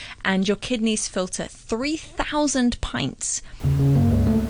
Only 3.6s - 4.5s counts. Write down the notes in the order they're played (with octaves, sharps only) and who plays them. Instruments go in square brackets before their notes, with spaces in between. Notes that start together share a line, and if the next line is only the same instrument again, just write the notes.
[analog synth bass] E2 [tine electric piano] C#3
[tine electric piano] C#3
[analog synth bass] G2 [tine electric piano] A#3
[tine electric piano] C#2
[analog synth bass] A2 [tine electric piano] A3